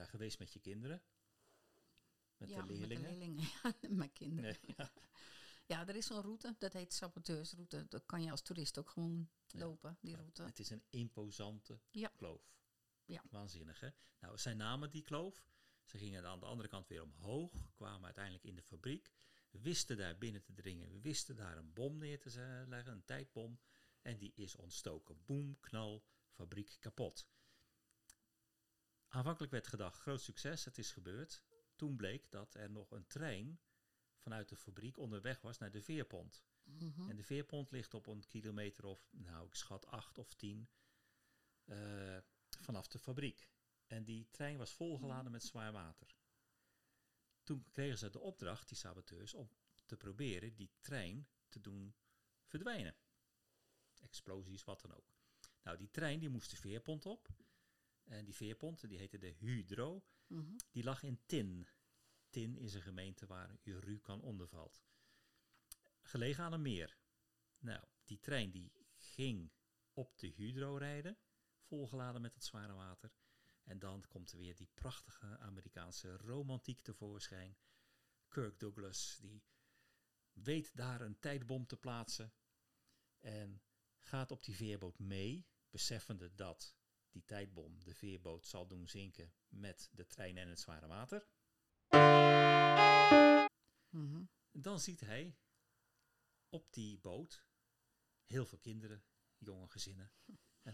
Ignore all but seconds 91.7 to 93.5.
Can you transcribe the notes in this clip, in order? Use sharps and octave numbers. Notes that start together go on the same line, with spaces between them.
D3 F4
G#4
D4